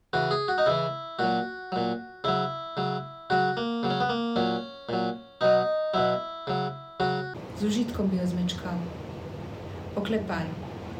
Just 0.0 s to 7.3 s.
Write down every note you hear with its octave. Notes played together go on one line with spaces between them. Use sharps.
C#3 E3 F#4
G#4
F#4
D#4
C#3 E3 E4
A#2 F#3 F#4
A#2 F#3
C#3 F#3 E4
C#3 F#3
C#3 F#3 F#4
A#3
C#3 F#3
C#4
B3
A#3
A#2 F#3 C#4
A#2 F#3
B2 F#3 D#4
B2 F#3 E4
C#3 F#3
C#3 F#3 F#4